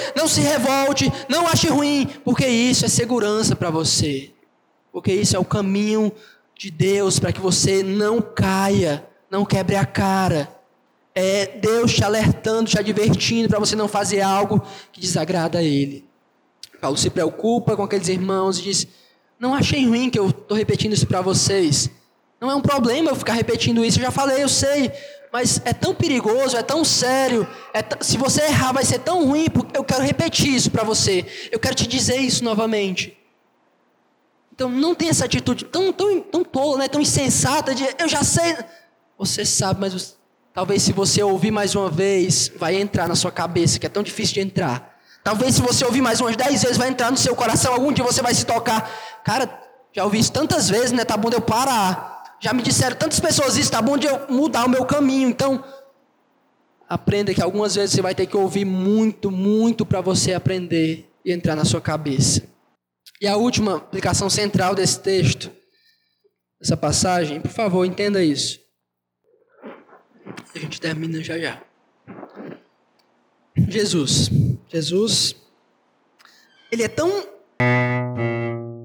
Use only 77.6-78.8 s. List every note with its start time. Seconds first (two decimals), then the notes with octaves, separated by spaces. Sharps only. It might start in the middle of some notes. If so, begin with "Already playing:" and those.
Already playing: B2
78.15 A#2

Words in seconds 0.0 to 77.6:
não se revolte, não ache ruim, porque isso é segurança para você. Porque isso é o caminho de Deus para que você não caia, não quebre a cara. É Deus te alertando, te advertindo para você não fazer algo que desagrada a Ele. Paulo se preocupa com aqueles irmãos e diz: Não achei ruim que eu estou repetindo isso para vocês. Não é um problema eu ficar repetindo isso, eu já falei, eu sei, mas é tão perigoso, é tão sério. É se você errar, vai ser tão ruim, porque eu quero repetir isso para você. Eu quero te dizer isso novamente. Então não tem essa atitude tão, tão, tão tola, né? tão insensata de eu já sei. Você sabe, mas talvez se você ouvir mais uma vez, vai entrar na sua cabeça, que é tão difícil de entrar. Talvez se você ouvir mais umas dez vezes, vai entrar no seu coração, algum dia você vai se tocar. Cara, já ouvi isso tantas vezes, né? Tá bom de eu parar já me disseram tantas pessoas isso, tá bom de eu mudar o meu caminho. Então, aprenda que algumas vezes você vai ter que ouvir muito, muito para você aprender e entrar na sua cabeça. E a última aplicação central desse texto, dessa passagem, por favor, entenda isso. A gente termina já já. Jesus. Jesus, ele é tão,